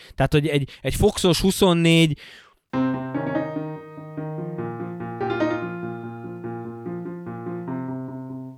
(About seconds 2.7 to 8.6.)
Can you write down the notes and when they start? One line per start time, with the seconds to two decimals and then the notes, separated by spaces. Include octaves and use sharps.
2.73 C3 C4
2.93 C3 C4
3.14 D#3 C#4
3.27 C#4
3.35 D#3 D#4
3.56 D#3
3.76 D#3
3.97 D#3
4.17 D#3
4.38 F3
4.58 A#2
4.80 F3
5.00 A#2
5.21 A#2 G4
5.30 F4
5.40 A#2 D#4
5.50 F4
5.62 F3
5.82 A#2
6.03 A#2
6.24 F3
6.44 A#2
6.65 A#2
6.86 F3
7.05 F3
7.26 A#2
7.46 F3
7.67 C3
7.88 C3
8.08 C3
8.30 C3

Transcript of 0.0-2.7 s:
Tehát, hogy egy, egy Foxos 24,